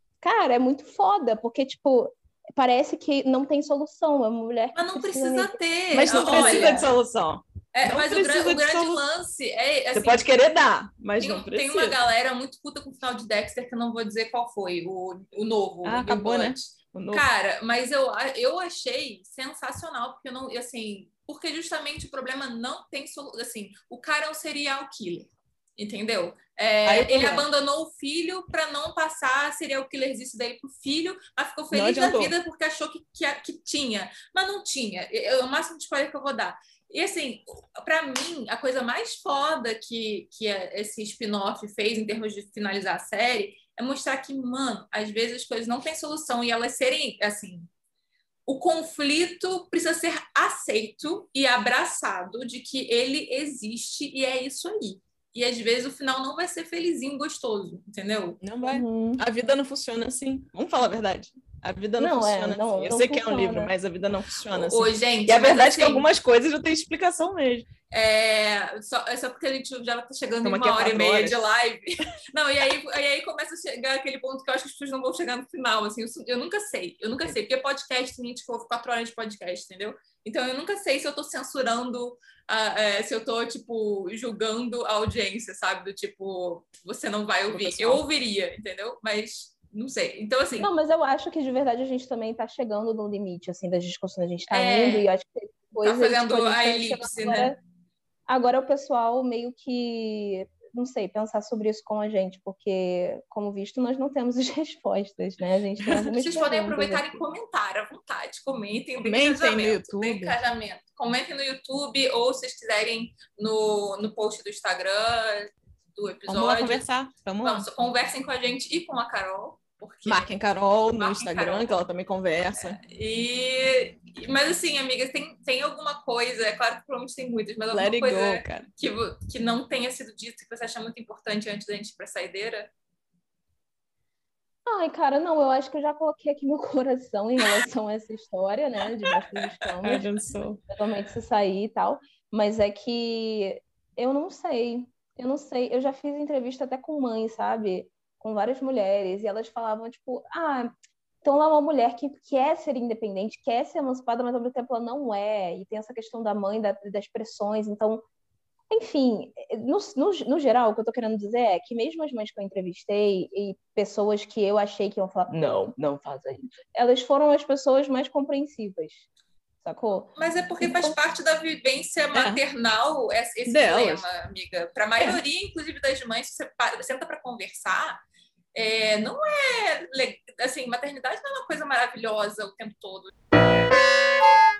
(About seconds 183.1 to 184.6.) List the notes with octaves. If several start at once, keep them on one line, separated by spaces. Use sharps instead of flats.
A#1 B4
B3 C5 C#5
G#4 A5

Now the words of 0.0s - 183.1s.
cara, é muito foda, porque, tipo, parece que não tem solução. É uma mulher Mas não precisa, precisa ter. Mas não Olha, precisa de solução. É, mas o, gra o, grande lance é. Assim, Você pode querer dar, mas tem, não precisa. Tem uma galera muito puta com o final de Dexter que eu não vou dizer qual foi, o, o novo. Ah, o acabou, né? Cara, mas eu, eu achei sensacional, porque eu não, assim, porque justamente o problema não tem solução. Assim, o cara é um serial killer, entendeu? É, ele abandonou o filho para não passar serial killers isso daí pro filho, mas ficou feliz da vida porque achou que, que, que, tinha, mas não tinha. É o máximo de spoiler que eu vou dar. E assim, para mim, a coisa mais foda que, que esse spin-off fez em termos de finalizar a série é mostrar que, mano, às vezes as coisas não têm solução e elas serem, assim, o conflito precisa ser aceito e abraçado de que ele existe e é isso aí. E às vezes o final não vai ser felizinho, gostoso, entendeu? Não vai. Uhum. A vida não funciona assim. Vamos falar a verdade. A vida não, não é, funciona é, não, assim. Eu sei funciona. que é um livro, mas a vida não funciona assim. Ô, gente, e a verdade assim, é que assim, algumas coisas não têm explicação mesmo. É só, é só porque a gente já está chegando em uma hora e meia horas. de live. Não, e aí, e aí começa a chegar aquele ponto que eu acho que as pessoas não vão chegar no final. Assim, eu, eu nunca sei, eu nunca sei, porque podcast tem gente que ouve quatro horas de podcast, entendeu? Então eu nunca sei se eu estou censurando, uh, é, se eu estou tipo, julgando a audiência, sabe? Do tipo, você não vai ouvir. Eu ouviria, entendeu? Mas não sei. Então, assim. Não, mas eu acho que de verdade a gente também está chegando no limite, assim, das discussões. A gente está é... indo e acho que depois. Tá fazendo a, a elipse, né? Agora o pessoal meio que, não sei, pensar sobre isso com a gente, porque, como visto, nós não temos as respostas, né? A gente tem Vocês podem aproveitar aqui. e comentar à vontade. Comentem, comentem no YouTube. Engajamento. Comentem no YouTube ou se vocês quiserem no, no post do Instagram do episódio. Vamos lá conversar. Vamos, Vamos lá. Conversem com a gente e com a Carol. Porque... Marquem Carol no Marquem Instagram, Carol. que ela também conversa. E... Mas assim, amigas, tem, tem alguma coisa, é claro que provavelmente tem muitas, mas alguma Let coisa go, que, que não tenha sido dito que você acha muito importante antes da gente ir pra saideira? Ai, cara, não, eu acho que eu já coloquei aqui meu coração em relação a essa história, né? De Baixo dos Campos. Totalmente se sair e tal. Mas é que eu não sei. Eu não sei. Eu já fiz entrevista até com mãe, sabe? Com várias mulheres, e elas falavam, tipo, ah, então lá é uma mulher que quer ser independente, quer ser emancipada, mas ao mesmo tempo ela não é, e tem essa questão da mãe, da, das pressões, então Enfim, no, no, no, geral, o que eu tô querendo dizer é que mesmo as mães que eu entrevistei e pessoas que eu achei que iam falar, não, não faça isso, elas foram as pessoas mais compreensivas. Sacou? Mas é porque faz então parte da vivência é. maternal é. esse Delas. dilema, amiga. Para a maioria, é. inclusive das mães, você senta para conversar, é, não é assim, maternidade não é uma coisa maravilhosa o tempo todo.